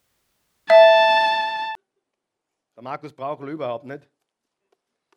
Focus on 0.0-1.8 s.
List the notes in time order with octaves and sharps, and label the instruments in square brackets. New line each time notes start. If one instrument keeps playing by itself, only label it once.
[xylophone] E5 [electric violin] A5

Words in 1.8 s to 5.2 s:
Der Markus braucht überhaupt nicht.